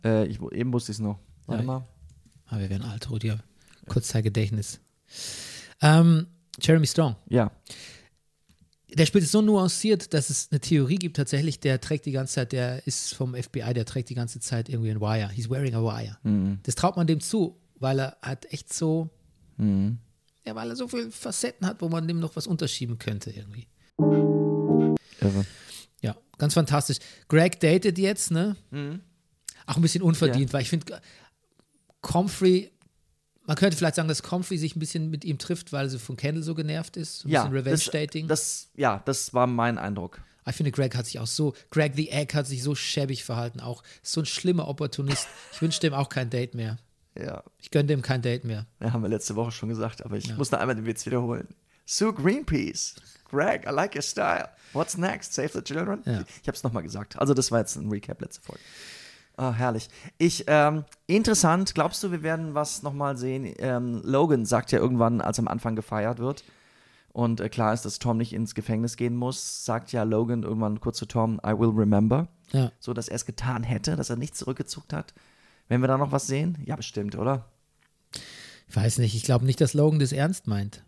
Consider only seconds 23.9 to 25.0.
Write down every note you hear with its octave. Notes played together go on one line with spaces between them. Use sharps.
D#3 G#3 D4
D#3 A#3 D#4 G4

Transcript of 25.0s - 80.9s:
Irre. Ja, ganz fantastisch. Greg datet jetzt, ne? Auch ein bisschen unverdient, weil ich finde, Comfrey, man könnte vielleicht sagen, dass Comfrey sich ein bisschen mit ihm trifft, weil sie von Kendall so genervt ist. So ein Ja, bisschen Revenge-Dating. Das, das, ja, das war mein Eindruck. Ich finde, Greg hat sich auch so, Greg the Egg hat sich so schäbig verhalten, auch so ein schlimmer Opportunist. Ich wünsche dem auch kein Date mehr. Ja, Ich gönne dem kein Date mehr. ja, haben wir letzte Woche schon gesagt, aber ich muss noch einmal den Witz wiederholen. Sue Greenpeace. Greg, I like your style. What's next? Save the children? Ja. Ich habe es nochmal gesagt. Also das war jetzt ein Recap letzte Folge. Ah, herrlich. Ich, ähm, interessant, glaubst du, wir werden was nochmal sehen? Ähm, Logan sagt ja irgendwann, als am Anfang gefeiert wird und äh, klar ist, dass Tom nicht ins Gefängnis gehen muss, sagt ja Logan irgendwann kurz zu Tom, I will remember. Ja. So, dass er es getan hätte, dass er nicht zurückgezuckt hat. Wenn wir da noch was sehen? Ja, bestimmt, oder? Ich weiß nicht, ich glaube nicht, dass Logan das ernst meint.